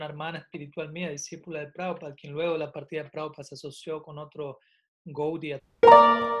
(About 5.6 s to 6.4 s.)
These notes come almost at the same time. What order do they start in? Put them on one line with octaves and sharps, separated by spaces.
A#4 A#5 D5